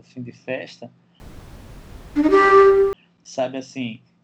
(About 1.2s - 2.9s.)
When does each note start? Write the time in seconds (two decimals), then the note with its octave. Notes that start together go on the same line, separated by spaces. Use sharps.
2.16 D4
2.23 D#4
2.30 G4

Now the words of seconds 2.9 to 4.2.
sabe assim,